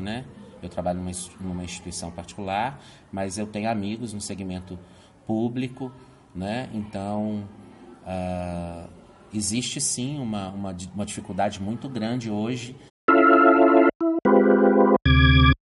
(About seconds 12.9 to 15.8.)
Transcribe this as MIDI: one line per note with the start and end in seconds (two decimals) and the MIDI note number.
13.08 13.89 61
13.08 13.89 64
13.08 13.89 65
13.08 13.89 69
13.08 13.89 76
13.08 13.89 77
14.01 14.18 64
14.25 14.96 56
14.25 14.96 60
14.25 14.96 65
14.25 14.96 67
14.25 14.96 71
15.06 15.52 38
15.06 15.52 48
15.06 15.52 86
15.06 15.52 92